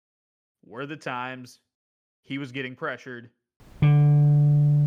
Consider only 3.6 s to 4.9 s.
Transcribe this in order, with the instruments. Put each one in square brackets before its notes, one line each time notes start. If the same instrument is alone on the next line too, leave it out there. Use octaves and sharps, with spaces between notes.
[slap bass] D3